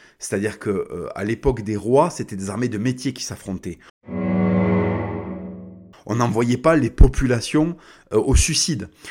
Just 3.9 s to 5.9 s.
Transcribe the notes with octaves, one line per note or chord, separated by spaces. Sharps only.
E2 G#2 F#3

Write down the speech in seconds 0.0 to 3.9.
C'est-à-dire que euh, à l'époque des rois, c'était des armées de métiers qui s'affrontaient.